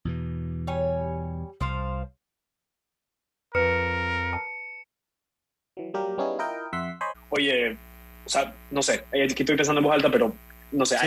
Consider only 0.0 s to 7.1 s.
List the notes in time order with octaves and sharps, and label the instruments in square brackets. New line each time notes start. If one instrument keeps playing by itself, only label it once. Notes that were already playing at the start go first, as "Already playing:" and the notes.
[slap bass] E2 B2 E3
[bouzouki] G3 C#5 G#5
[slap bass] C2 [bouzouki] F3 C5 F5
[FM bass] F2 [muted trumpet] A#4 [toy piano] B4 [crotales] C#7 E7
[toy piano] A5
[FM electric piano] E3 F#3
F#3 G3 A#3 G4 A#4
G3 B3 C#4 D#4 E4 G#4
E4 F4 A#4 D#5 G5
F2 E5 F#5 C6 B6
C5 C#5 D#5 G#5 B5 C6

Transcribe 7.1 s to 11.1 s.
oye, o sea, no sé, aquí estoy pensando en voz alta, pero no sé, sí.